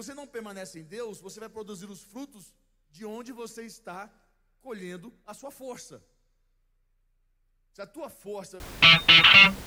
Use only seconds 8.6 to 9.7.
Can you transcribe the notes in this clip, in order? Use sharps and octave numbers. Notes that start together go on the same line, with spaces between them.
E3
E3
G3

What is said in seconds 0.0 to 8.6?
você não permanece em Deus, você vai produzir os frutos de onde você está colhendo a sua força. Se a tua força